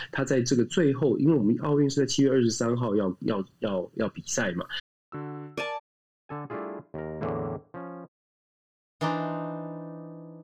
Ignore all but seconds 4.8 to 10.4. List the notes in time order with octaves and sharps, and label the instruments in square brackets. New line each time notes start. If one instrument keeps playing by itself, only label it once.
[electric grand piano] D3 F#4 E6
[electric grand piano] A#4 [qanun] D5 G#5 A5
[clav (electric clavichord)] D3 A4 G#5
G3 A3 D4 E4 F4 G#4
D#2 A#4
E2 A2 D3 E3 A#3
F3 C#4
[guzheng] E3 D4 D#4 C5 D5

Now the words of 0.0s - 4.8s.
他在这个最后，因为我们奥运是在七月二十三号要要要要比赛嘛，